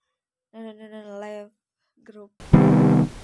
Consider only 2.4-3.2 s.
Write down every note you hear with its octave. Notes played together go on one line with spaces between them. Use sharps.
C3 D#3 G3 B3